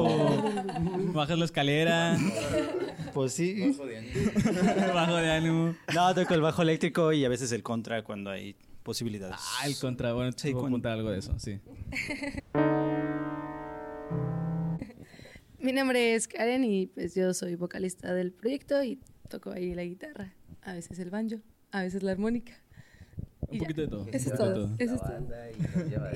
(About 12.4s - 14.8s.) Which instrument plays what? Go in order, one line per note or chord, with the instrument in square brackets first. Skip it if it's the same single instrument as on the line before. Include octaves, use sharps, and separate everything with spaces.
[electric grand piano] D3 D#4 [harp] B3 D4 D5
[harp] D2 C3 E3